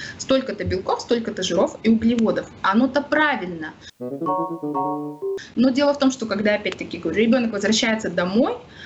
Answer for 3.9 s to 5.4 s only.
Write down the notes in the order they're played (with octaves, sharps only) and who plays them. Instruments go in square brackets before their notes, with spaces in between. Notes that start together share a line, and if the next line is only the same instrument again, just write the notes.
[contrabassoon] B2
C#3
E3
[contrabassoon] D3 [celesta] C#5 F#5 A#5 C#6
[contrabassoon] E3
E3
D3
[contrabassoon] C#3 [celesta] C#5 F#5 A#5 C#6
[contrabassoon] D3
[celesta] G4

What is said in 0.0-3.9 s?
столько-то белков, столько-то жиров и углеводов. Оно-то правильно.